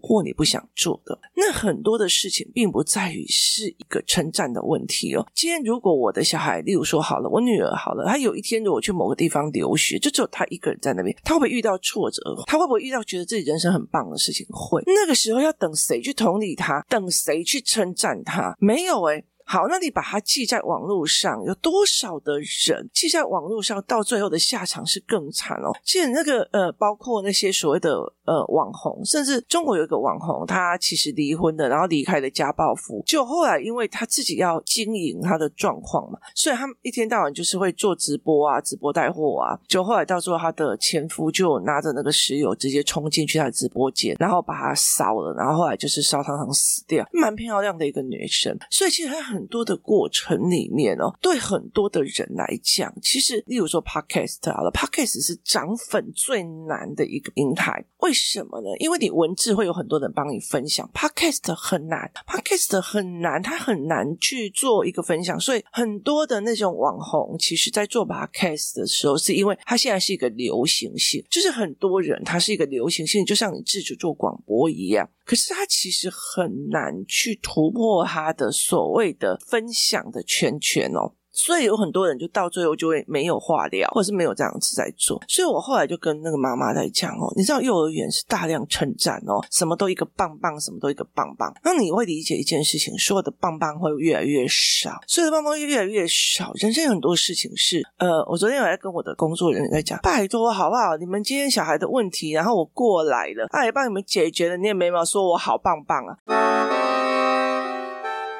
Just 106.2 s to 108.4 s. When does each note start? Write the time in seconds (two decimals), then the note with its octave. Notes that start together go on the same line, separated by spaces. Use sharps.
106.29 A3 C#4 F#4 A4 D#6
106.70 C4 G4 D#5 C#6 D#6 E6
107.64 F#4
108.04 A4 G5